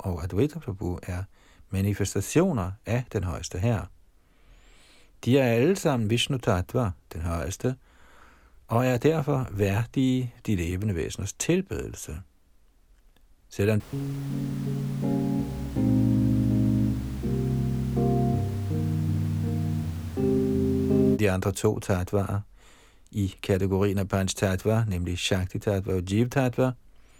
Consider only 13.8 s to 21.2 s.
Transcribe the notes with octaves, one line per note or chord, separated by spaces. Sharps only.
C#3
G3 A#3 C#4
C#3
G3 A#3 C#4
C2
A#2 G#3 C4 D#4
C2
A#2 G#3 C4 D#4
C2
C3 G3 A#3 F4
C2
C3 G3 A#3 F4
G2
D#3 A#3
G2
D#3 A#3
F2
C#3 G#3 C4 G4
F2
C#3 G#3 C4 G4